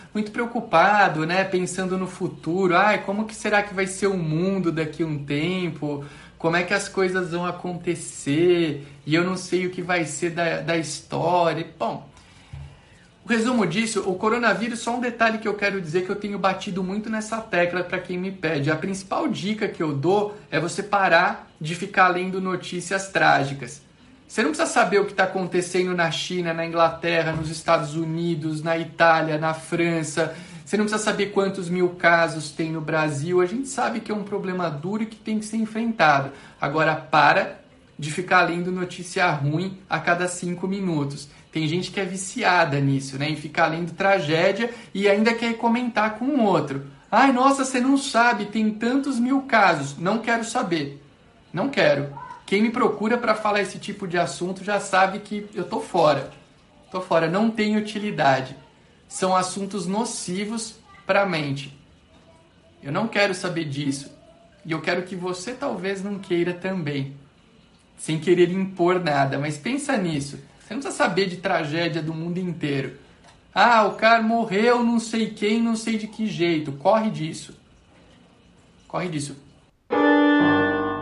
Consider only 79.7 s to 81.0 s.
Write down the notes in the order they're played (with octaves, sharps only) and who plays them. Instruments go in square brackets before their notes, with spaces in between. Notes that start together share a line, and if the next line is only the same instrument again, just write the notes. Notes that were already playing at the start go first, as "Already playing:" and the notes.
[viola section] D4 [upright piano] G#4 A#4 B4
[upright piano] G1 D#3